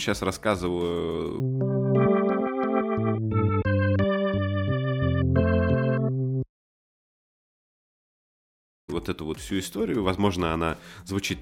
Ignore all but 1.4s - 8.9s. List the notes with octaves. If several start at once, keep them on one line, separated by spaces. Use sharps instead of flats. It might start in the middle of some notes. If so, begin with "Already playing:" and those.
Already playing: C3
G3
A3 G4
C4
A3
A2
G2 A4
G2 C5
G3 D5
G2
C3
F2
A3 C5
C3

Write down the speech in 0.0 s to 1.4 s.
сейчас рассказываю